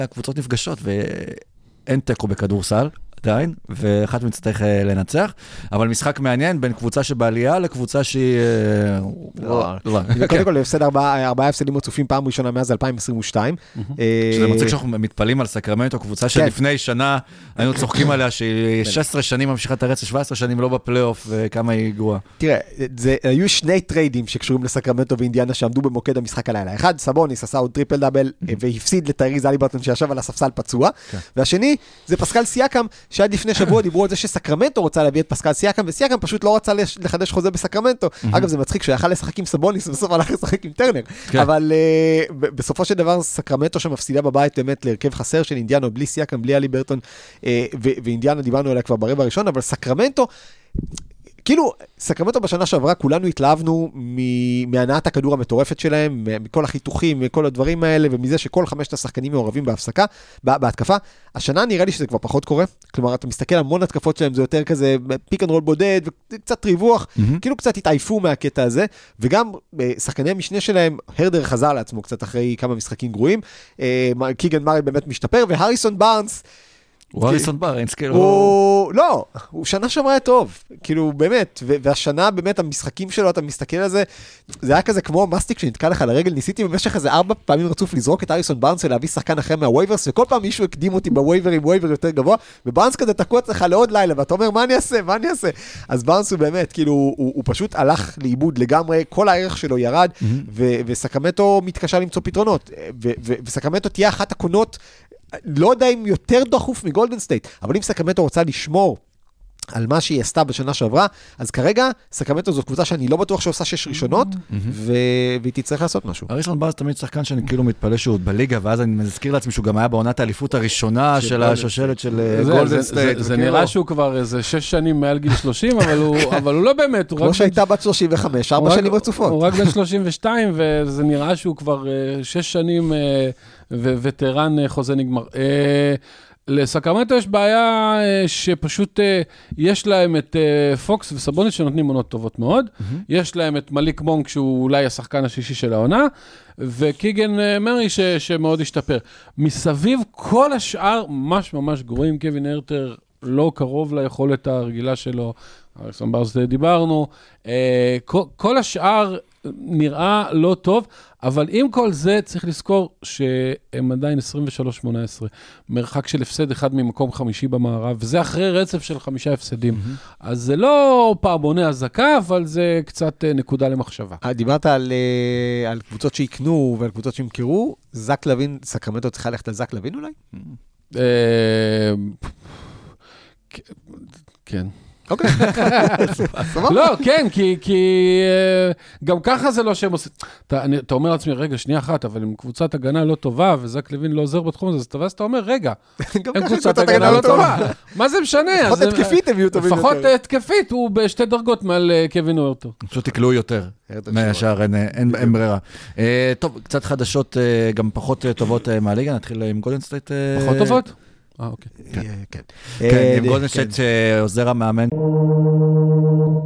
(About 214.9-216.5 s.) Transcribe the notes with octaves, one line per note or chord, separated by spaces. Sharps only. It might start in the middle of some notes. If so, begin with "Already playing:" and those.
D#3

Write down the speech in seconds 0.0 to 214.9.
הקבוצות נפגשות ואין תיקו בכדורסל, עדיין, ואחת מהן תצטרך אה, לנצח, אבל משחק מעניין בין קבוצה שבעלייה לקבוצה שהיא... אה, לא, לא, קודם כל. כן, הפסד ארבעה הפסדים רצופים פעם ראשונה מאז 2022. אה, שזה מצחיק שאנחנו מתפלאים על סקרמנטו, קבוצה שלפני שנה היינו צוחקים עליה שהיא 16 שנים ממשיכה את הרצף, 17 שנים לא בפלייאוף, וכמה היא גרועה. תראה, היו שני trade־ים שקשורים לסקרמנטו ואינדיאנה שעמדו במוקד המשחק הלילה. אחד, סבוניס עשה עוד טריפל דאבל והפסיד לטייריס הליברטון שישב על הספסל פצוע. והשני, זה פסקל סיאקם, שעד לפני שבוע דיברו על זה שסקרמנטו רוצה להביא את פסקל סיאקם, וסיאקם פשוט לא רצה לחדש חוזה בסקרמנטו. אגב, זה מצחיק שהוא יכל לשחק עם סבוניס, ובסוף הלך לשחק עם טרנר. כן. אבל אה, בסופו של דבר, סקרמנטו שמפסידה בבית באמת להרכב חסר של אינדיאנה, בלי סיאקם, בלי הליברטון, אה, ו- ואינדיאנה דיברנו עליה כבר ברבע הראשון, אבל סקרמנטו, כאילו, סקרמנטו בשנה שעברה, כולנו התלהבנו מ- מהנעת הכדור המטורפת שלהם, מכל החיתוכים, מכל הדברים האלה, ומזה שכל חמשת השחקנים מעורבים בהפסקה, ב- בהתקפה. השנה נראה לי שזה כבר פחות קורה. כלומר, אתה מסתכל, המון התקפות שלהם זה יותר כזה pick and roll בודד, וקצת ריווח, כאילו קצת התעייפו מהקטע הזה, וגם אה, שחקני המשנה שלהם, הרטר חזר לעצמו קצת אחרי כמה משחקים גרועים, אה, קיגן מארי באמת משתפר, והריסון בארנס, הוא הריסון בארנס, כאילו... הוא, לא, הוא שנה שעברה היה טוב, כאילו באמת, והשנה באמת המשחקים שלו, אתה מסתכל על זה, זה היה כזה כמו מסטיק שנתקע לך על הרגל, ניסיתי במשך איזה ארבע פעמים רצוף לזרוק את הריסון בארנס ולהביא שחקן אחר מה waivers, וכל פעם מישהו הקדים אותי ב waiver עם waiver יותר גבוה, ובארנס כזה תקוע אצלך לעוד לילה, ואתה אומר, מה אני אעשה, מה אני אעשה? אז בארנס הוא באמת, כאילו, הוא, הוא פשוט הלך לאיבוד לגמרי, כל הערך שלו ירד, ו- וסקרמנטו מתקשה למצוא פתרונות, ו- ו- וסקרמנטו תהיה אחת הקונות לא יודע אם יותר דחוף מגולדן סטייט, אבל אם סקרמנטו רוצה לשמור על מה שהיא עשתה בשנה שעברה, אז כרגע סקרמנטו זאת קבוצה שאני לא בטוח שעושה שש ראשונות, ו... והיא תצטרך לעשות משהו. הריסון בארנס תמיד שחקן שאני כאילו מתפלא שהוא עוד בליגה, ואז אני מזכיר לעצמי שהוא גם היה בעונת האליפות הראשונה של השושלת של אה, זה- גולדן זה- סטייט. זה- נראה שהוא כבר איזה שש שנים מעל גיל 30, אבל הוא אבל הוא לא באמת, הוא רק... כמו שהייתה בת 35, הוא ארבע שנים רצופות. הוא רק בן 32, וזה נראה שהוא כבר אה, שש שנים אה, ווטרן אה, חוזה נגמר. לסקרמנטו יש בעיה אה, שפשוט אה, יש להם את אה, פוקס וסבוניס שנותנים עונות טובות מאוד, יש להם את מליק מונק שהוא אולי השחקן השישי של העונה, וקיגן מרי ש, שמאוד השתפר. מסביב כל השאר ממש ממש גרועים, קווין הרטר לא קרוב ליכולת הרגילה שלו, אריסון ברס דיברנו, כל, כל השאר נראה לא טוב, אבל עם כל זה צריך לזכור שהם עדיין 23-18, מרחק של הפסד אחד ממקום חמישי במערב, וזה אחרי רצף של חמישה הפסדים. אז זה לא פעמוני אזעקה, אבל זה קצת אה, נקודה למחשבה. אה, דיברת על, אה, על קבוצות שיקנו ועל קבוצות שימכרו, זק לוין, סקרמנטו צריכה ללכת על זק לוין אולי? כן. אוקיי. סבבה. לא, כן, כי, כי אה, גם ככה זה לא שהם עושים... אתה, אומר לעצמי, רגע, שנייה אחת, אבל אם קבוצת הגנה לא טובה, וזק לוין לא עוזר בתחום הזה, אז אתה- ואז אתה אומר, רגע, הם קבוצת הגנה לא טובה. מה זה משנה? לפחות אז הם- התקפית הם יהיו טובים לפחות יותר. התקפית, הוא בשתי דרגות מעל אה, קווין הרטר. פשוט תקלעו יותר מהשאר, אין- ברירה. אה, טוב, קצת חדשות אה, גם פחות אה, טובות אה, מהליגה, נתחיל עם גולדן סטייט. אה, פחות טובות? אה, אוקיי. אה, כן. כן, אה, כן. סטייט שעוזר המאמן